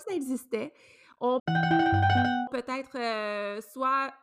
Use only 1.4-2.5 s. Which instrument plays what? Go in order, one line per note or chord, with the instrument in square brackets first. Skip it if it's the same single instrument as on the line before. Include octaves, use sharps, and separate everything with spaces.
[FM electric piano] E3 [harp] F#5
[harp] G5
F#5
[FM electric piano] E4 [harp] G5
[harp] F#5
G5
[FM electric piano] G2 [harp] F#5
[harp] G5
F#5
[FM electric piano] B3 [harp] G5
[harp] F#5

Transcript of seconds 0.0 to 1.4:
que ça existait ont